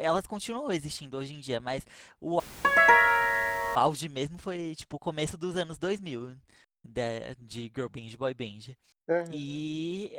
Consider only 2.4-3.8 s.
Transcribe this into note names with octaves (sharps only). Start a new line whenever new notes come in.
C#5
E5
A#4